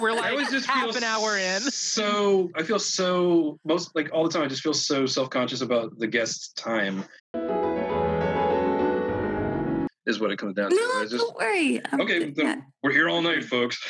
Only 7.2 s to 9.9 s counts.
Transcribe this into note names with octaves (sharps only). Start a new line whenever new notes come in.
B3 E4
F#3 E4 G#4
F#2 B4
A3 C#5
E2 G#4 B4
G#3
F#2 A4 C#5
B3 G#4 B4
C#4 F#4 A4
G#3
B3 D4 F#4
F#3
G#1
G#3
F#1
E3
C#4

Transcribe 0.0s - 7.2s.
We're I like just half an hour in. So I feel so most like all the time. I just feel so self conscious about the guest's time.